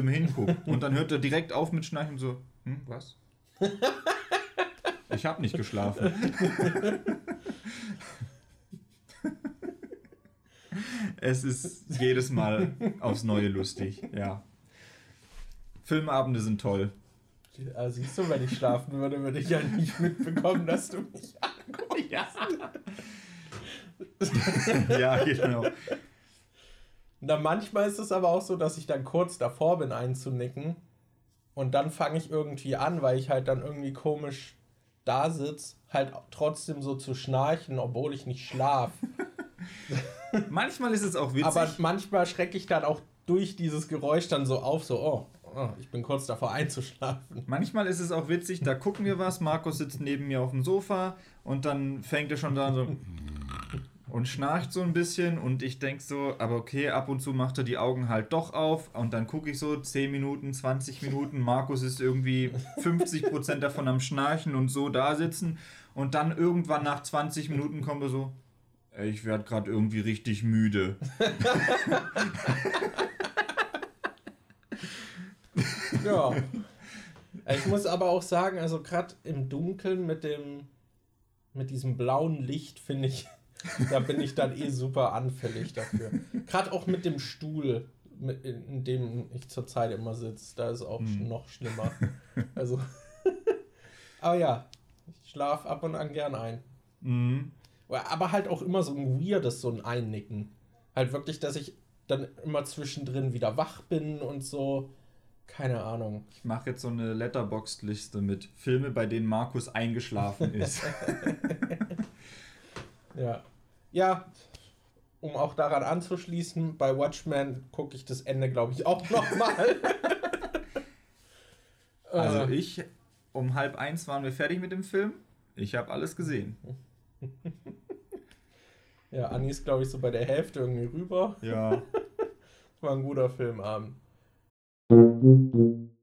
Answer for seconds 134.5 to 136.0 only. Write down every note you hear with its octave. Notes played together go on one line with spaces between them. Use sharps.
A#2
C3
A#2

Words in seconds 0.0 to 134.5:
ihm hingucke. Und dann hört er direkt auf mit Schnarchen so, hm, was? Ich habe nicht geschlafen. Es ist jedes Mal aufs Neue lustig, ja. Filmabende sind toll. Ja, siehst du, wenn ich schlafen würde, würde ich ja nicht mitbekommen, dass du mich anguckst. Ja. ja, genau. Na, manchmal ist es aber auch so, dass ich dann kurz davor bin einzunicken und dann fange ich irgendwie an, weil ich halt dann irgendwie komisch da sitze, halt trotzdem so zu schnarchen, obwohl ich nicht schlaf. manchmal ist es auch witzig. Aber manchmal schrecke ich dann auch durch dieses Geräusch dann so auf, so, oh, oh, ich bin kurz davor einzuschlafen. Manchmal ist es auch witzig, da gucken wir was, Markus sitzt neben mir auf dem Sofa und dann fängt er schon da so und schnarcht so ein bisschen und ich denke so, aber okay, ab und zu macht er die Augen halt doch auf und dann gucke ich so 10 Minuten, 20 Minuten, Markus ist irgendwie 50% davon am Schnarchen und so da sitzen und dann irgendwann nach 20 Minuten kommt er so, ich werde gerade irgendwie richtig müde. ja. Ich muss aber auch sagen, also gerade im Dunkeln mit dem mit diesem blauen Licht finde ich da bin ich dann eh super anfällig dafür. Gerade auch mit dem Stuhl, in dem ich zurzeit immer sitze, da ist auch hm. noch schlimmer. Also, aber ja, ich schlafe ab und an gern ein. Mhm. Aber halt auch immer so ein weirdes, so ein Einnicken. Halt wirklich, dass ich dann immer zwischendrin wieder wach bin und so. Keine Ahnung. Ich mache jetzt so eine Letterboxd-Liste mit Filme, bei denen Markus eingeschlafen ist. Ja. Ja, um auch daran anzuschließen, bei Watchmen gucke ich das Ende, glaube ich, auch nochmal. also äh. ich, um halb eins waren wir fertig mit dem Film. Ich habe alles gesehen. ja, Anni ist, glaube ich, so bei der Hälfte irgendwie rüber. Ja. war ein guter Filmabend.